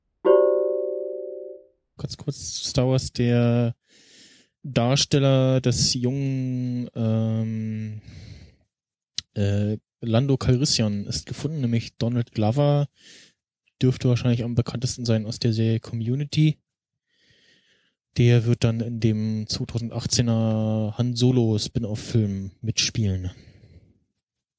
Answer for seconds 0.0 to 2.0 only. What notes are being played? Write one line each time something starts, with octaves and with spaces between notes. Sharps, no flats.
E4 F#4 G4 C5 D5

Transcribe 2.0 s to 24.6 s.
ganz kurz Star Wars, der Darsteller des jungen ähm, äh, Lando Calrissian ist gefunden, nämlich Donald Glover dürfte wahrscheinlich am bekanntesten sein aus der Serie Community. Der wird dann in dem 2018er Han Solo Spin-off-Film mitspielen.